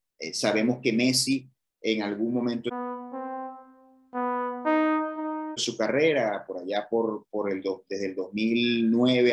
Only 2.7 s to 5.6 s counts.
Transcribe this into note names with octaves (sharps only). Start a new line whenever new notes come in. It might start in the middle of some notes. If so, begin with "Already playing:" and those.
Already playing: B3
C4
B3
D#4
D#4